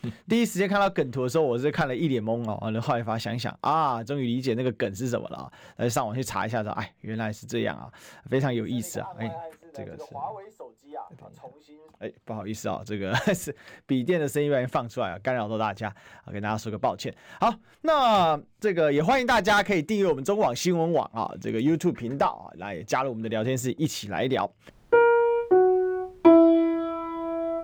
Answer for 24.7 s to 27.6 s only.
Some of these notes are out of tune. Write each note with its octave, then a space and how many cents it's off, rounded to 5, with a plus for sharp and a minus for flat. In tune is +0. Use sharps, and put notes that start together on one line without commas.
A#4 +15
F#4 +0
E4 +5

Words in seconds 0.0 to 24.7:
第一时间看到梗图的时候，我是看了一脸懵哦，然后后来发想想啊，终于理解那个梗是什么了，来上网去查一下说，哎，原来是这样啊，非常有意思啊，哎。这个是华为手机啊，重新哎，不好意思啊，这个 是笔电的声音放出来啊，干扰到大家啊，跟大家说个抱歉。好，那这个也欢迎大家可以订阅我们中广新闻网啊，这个 YouTube 频道啊，来加入我们的聊天室，一起来聊。